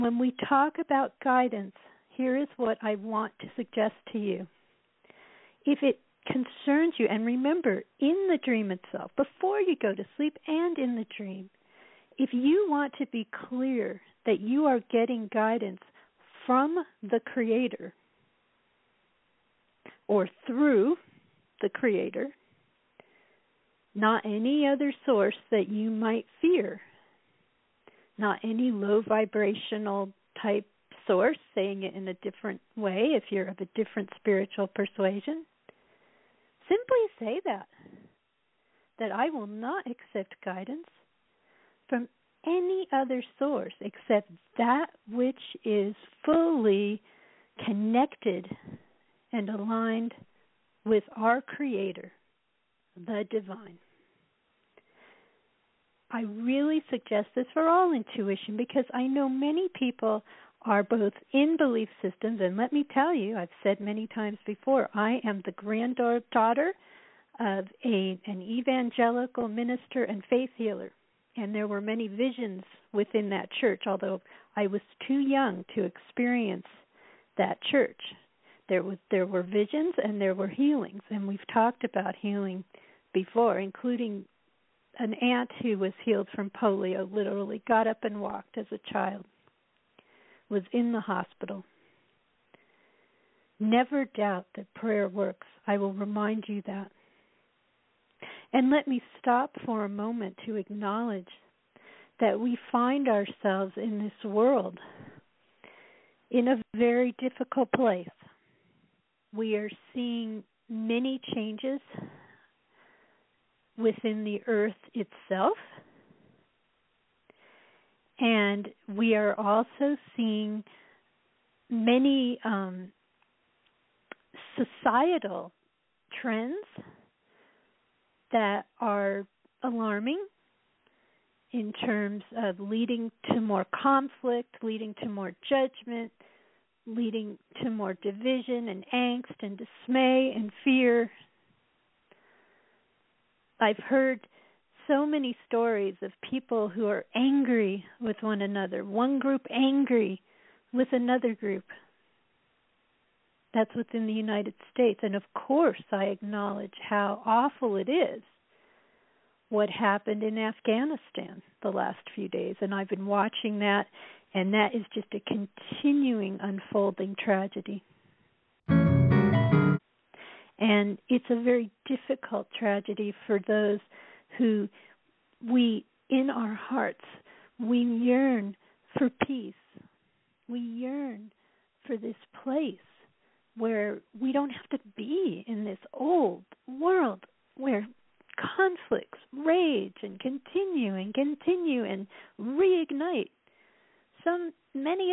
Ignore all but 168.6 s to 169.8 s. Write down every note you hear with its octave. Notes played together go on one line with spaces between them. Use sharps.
F2 E3 A3 C#4 C#5
C2 F#2 C#5
C#3 G3 G#3 F#4 A#4
A#2 E5 F5 B5
D3 D#3 F#3 D4 G#4 A#4